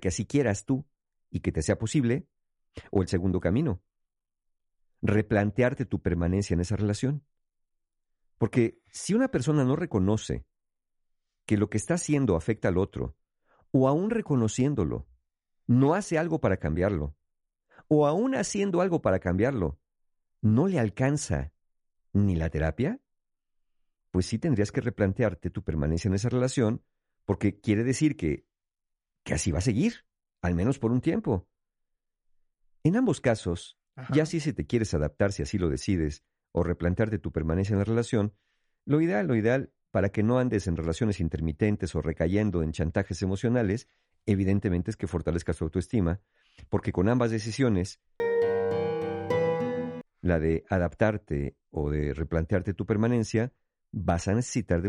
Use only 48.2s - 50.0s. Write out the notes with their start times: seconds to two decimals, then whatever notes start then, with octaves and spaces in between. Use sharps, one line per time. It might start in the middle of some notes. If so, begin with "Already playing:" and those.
Already playing: G3 A#4
48.42 G2
48.71 E3
49.01 G2
49.30 E3 B4
49.60 B3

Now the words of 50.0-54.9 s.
la de adaptarte o de replantearte tu permanencia, vas a necesitar de